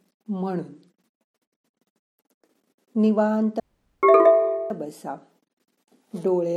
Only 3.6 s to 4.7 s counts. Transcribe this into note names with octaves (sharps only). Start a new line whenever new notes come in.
G4
E5
A4
F4
E5